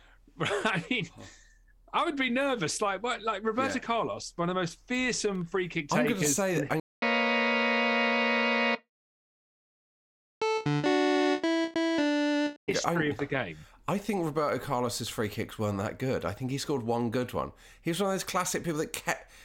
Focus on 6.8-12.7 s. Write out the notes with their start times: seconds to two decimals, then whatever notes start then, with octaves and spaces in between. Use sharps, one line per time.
7.02 A#3 B4 C#5 D#5 F5
10.42 A4
10.66 D3
10.84 D4 F#4
11.44 E4
11.76 E4
11.98 D4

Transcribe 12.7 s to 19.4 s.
history I'm- of the game. I think Roberto Carlos's free kicks weren't that good. I think he scored one good one. He was one of those classic people that kept